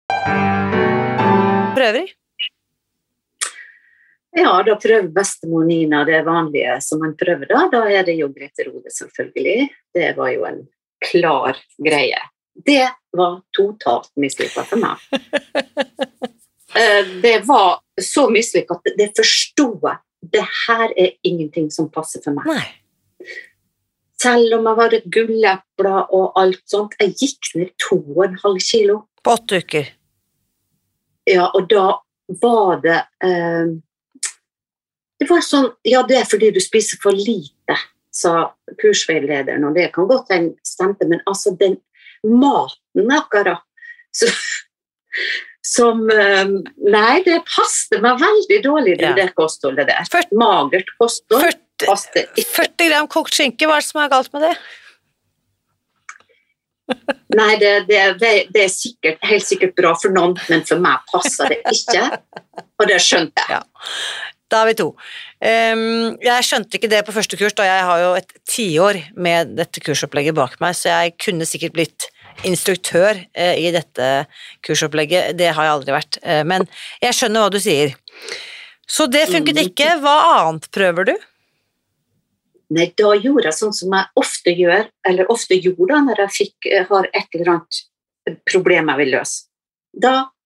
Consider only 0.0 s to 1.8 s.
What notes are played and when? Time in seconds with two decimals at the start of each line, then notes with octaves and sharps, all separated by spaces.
0.10 G5
0.25 G2 D3 G3
0.72 B2 F#3 A3
1.18 A2 G3 A5